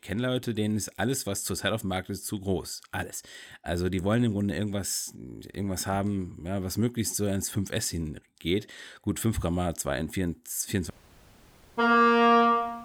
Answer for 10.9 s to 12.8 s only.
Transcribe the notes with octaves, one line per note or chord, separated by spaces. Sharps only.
A#3